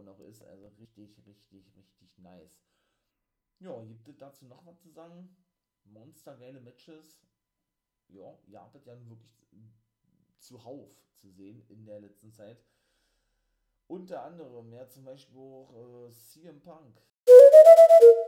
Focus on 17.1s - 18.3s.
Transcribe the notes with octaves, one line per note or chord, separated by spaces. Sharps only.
B4
C#5
D#5
E5
E5
E5
A#4